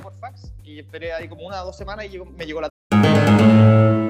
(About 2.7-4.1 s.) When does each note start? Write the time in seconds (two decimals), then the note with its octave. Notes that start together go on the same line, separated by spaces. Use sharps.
2.92 G#2
3.03 D#3
3.15 D3
3.27 G#2
3.39 A2